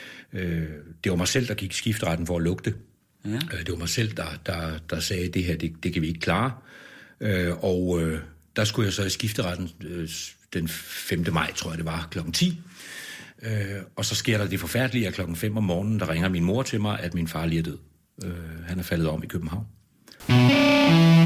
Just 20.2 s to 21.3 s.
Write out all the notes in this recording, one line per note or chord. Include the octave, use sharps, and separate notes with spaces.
B2
C#4 D5
E3